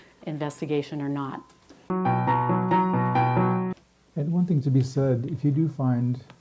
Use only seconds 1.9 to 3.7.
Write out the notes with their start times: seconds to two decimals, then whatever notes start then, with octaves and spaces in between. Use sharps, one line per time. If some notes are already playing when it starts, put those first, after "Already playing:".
Already playing: F#3
2.05 B2 G5
2.27 B2 A#5
2.49 F#3
2.71 F#3 A#5
2.93 B2
3.15 B2 G5
3.36 F#3